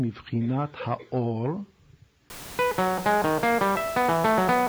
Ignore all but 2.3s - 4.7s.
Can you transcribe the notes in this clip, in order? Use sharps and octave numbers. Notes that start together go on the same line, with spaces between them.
B4
F#3
G#3
D#3
A#3
G3
E5
B3
E3
A3
F#3
B3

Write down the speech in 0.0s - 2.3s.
מבחינת האור,